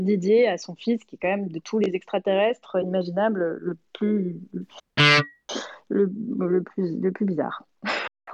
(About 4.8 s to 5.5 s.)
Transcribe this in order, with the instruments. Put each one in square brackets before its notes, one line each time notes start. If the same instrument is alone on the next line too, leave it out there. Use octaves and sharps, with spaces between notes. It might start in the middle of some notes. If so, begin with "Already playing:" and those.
[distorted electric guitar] D3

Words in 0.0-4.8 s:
Didier à son fils qui est quand même de tous les extraterrestres imaginables le plus